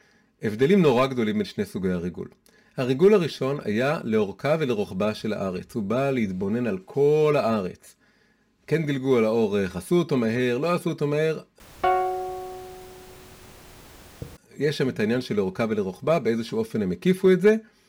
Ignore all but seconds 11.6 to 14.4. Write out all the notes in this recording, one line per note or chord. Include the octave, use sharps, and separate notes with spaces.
F#4 C#5 F5 F#5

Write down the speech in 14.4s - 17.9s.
יש שם את העניין של לאורכה ולרוחבה, באיזשהו אופן הם הקיפו את זה,